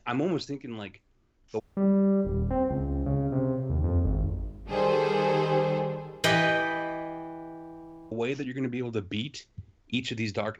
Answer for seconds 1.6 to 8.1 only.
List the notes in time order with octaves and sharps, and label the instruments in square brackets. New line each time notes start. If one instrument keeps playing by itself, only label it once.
[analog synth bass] G3
D#1
C4
C#2
C#3
C3
D#2
F2
G#1
[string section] D#3 G3 G#4 A4 C5
[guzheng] E3 G4 B4 D#5 G5 B5